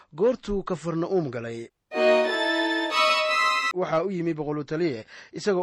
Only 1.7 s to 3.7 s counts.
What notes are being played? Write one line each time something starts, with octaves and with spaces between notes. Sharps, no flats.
A#3 D#4 F#4 D#5
D#4 E4 A4 A6
D#5 B5 C#6 D#6 E6
C6 D#6 E6 B6